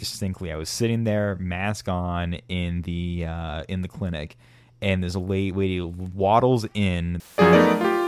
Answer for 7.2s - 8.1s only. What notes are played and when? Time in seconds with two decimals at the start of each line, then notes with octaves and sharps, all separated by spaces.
7.38 F#2 F3 F#3 G#4 D5
7.53 A3 B3 D#4 A#4 D5
7.81 F4 G4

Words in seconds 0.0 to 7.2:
distinctly i was sitting there mask on in the uh, in the clinic and this lady, lady waddles in